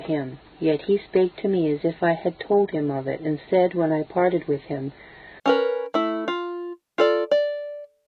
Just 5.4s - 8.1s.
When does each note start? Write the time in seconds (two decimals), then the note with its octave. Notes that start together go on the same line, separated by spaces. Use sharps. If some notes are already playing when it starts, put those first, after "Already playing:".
5.46 C#4 A#4 B4
5.94 A3 E4
6.28 F4
6.98 F4 A4 D5
7.31 D5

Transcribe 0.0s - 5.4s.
him. Yet he spake to me as if I had told him of it, and said when I parted with him,